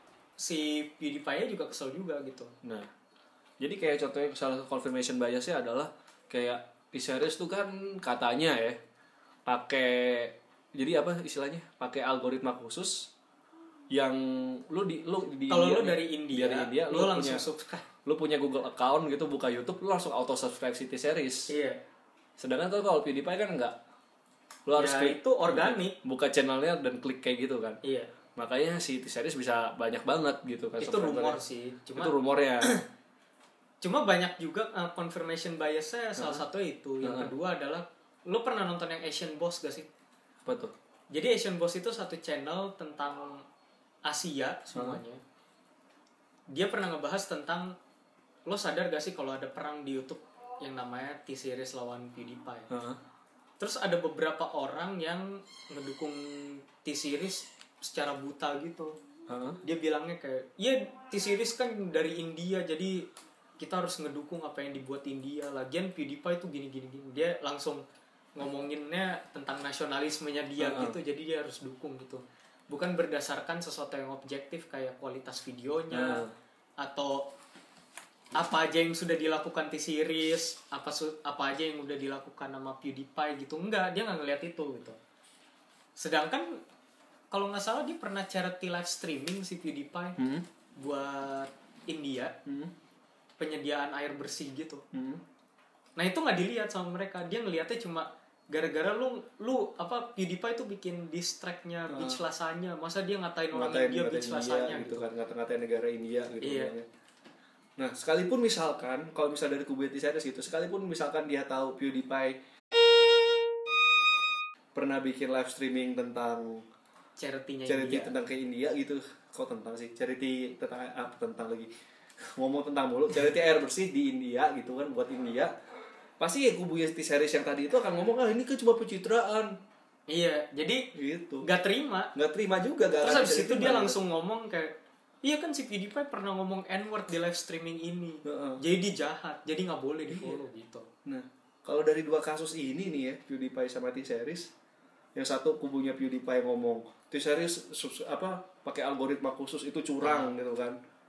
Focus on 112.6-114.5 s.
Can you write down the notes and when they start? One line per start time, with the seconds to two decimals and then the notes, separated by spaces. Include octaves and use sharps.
112.73 A#4
113.69 D#6